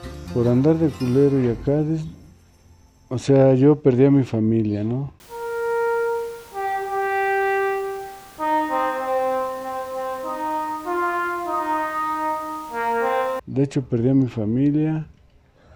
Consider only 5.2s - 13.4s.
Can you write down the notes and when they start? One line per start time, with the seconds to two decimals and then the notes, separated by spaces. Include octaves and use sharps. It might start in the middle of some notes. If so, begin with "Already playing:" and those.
5.31 A#4
6.54 G4
6.85 G4
8.39 D#4
8.70 C4
9.00 C4
9.62 C4
9.94 C4
10.25 D#4
10.86 F4
11.47 D#4
12.71 A#3
13.01 C4